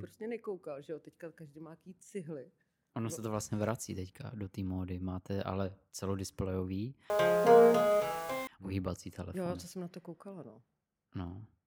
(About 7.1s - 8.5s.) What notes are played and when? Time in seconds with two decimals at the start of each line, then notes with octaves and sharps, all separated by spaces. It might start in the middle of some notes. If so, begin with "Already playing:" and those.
Already playing: G#3
7.19 F3
7.46 G#3 A#3
7.74 G#3
8.02 E3
8.29 C4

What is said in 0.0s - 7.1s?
prostě nekoukal, že jo. Teďka každý má jaký cihly. Ono se to vlastně vrací teďka do té módy. Máte ale celodisplejový